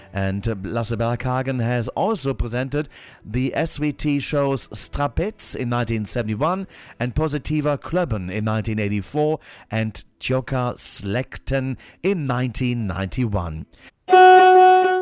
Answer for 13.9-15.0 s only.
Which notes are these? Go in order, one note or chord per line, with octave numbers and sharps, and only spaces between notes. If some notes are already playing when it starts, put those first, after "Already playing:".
F#4
F#4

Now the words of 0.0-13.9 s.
And uh, Lasse Berghagen has also presented the SVT shows Strapetz in 1971 and Positiva Klubben in 1984 and Tjocka släkten in 1991.